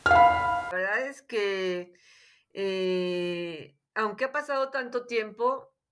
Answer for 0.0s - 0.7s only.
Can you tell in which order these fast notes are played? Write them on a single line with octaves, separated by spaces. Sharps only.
F6 F5 B5